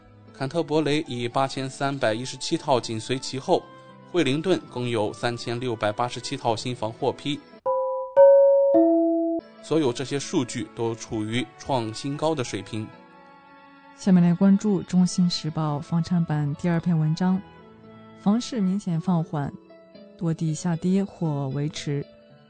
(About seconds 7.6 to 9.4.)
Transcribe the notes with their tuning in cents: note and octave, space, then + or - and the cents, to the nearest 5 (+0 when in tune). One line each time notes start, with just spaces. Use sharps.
C5 +0 G#5 +0 B5 +0
C#5 +0 A#5 +0
E4 +0 E5 +25